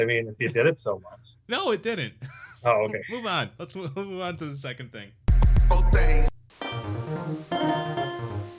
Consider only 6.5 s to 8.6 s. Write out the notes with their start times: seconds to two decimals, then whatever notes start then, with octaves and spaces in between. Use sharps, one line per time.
6.61 G4
6.72 A#2
6.84 G#2
6.95 A#2
7.07 D#3
7.16 F3
7.25 D#3
7.51 F3 F4
7.60 D#3 D#4
7.69 F4
7.75 D#3
7.86 D#3
7.97 C#3 F4
8.19 A#2
8.30 G#2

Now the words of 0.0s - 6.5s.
I mean, if you did it so much. No, it didn't. Oh, okay. Move on. Let's move on to the second thing.